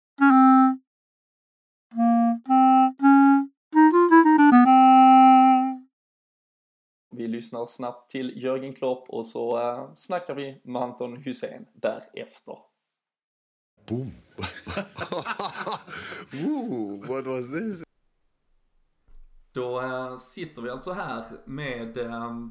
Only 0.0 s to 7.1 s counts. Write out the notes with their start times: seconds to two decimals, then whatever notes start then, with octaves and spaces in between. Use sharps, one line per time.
0.21 C#4
0.31 C4
1.94 A#3
2.48 C4
3.02 C#4
3.75 D#4
3.93 F4
4.11 E4
4.25 D#4
4.38 D4
4.52 B3
4.65 C4